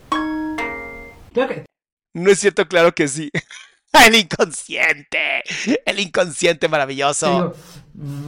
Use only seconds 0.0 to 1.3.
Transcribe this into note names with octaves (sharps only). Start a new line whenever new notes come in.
D#4 C#6 G#6
C#3 A#3 C7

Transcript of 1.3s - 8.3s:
Claro que- No es cierto, claro que sí. El inconsciente. El inconsciente te maravilloso.